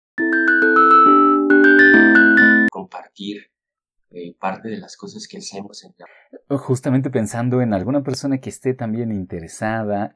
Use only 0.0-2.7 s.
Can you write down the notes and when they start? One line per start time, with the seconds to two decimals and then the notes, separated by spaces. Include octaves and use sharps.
0.18 C4 E4 A4 A6
0.33 G6
0.48 F#6
0.62 C4 E4 A4 F#6
0.76 E6
0.91 E6
1.06 B3 D4 G4
1.50 B3 D4 G4 F#6
1.64 G6
1.79 A6
1.94 A3 C4 E4 G6
2.15 F#6
2.37 A3 C4 E4 A6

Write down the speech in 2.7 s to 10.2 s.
compartir eh, parte de las cosas que hacemos. En... Justamente pensando en alguna persona que esté también interesada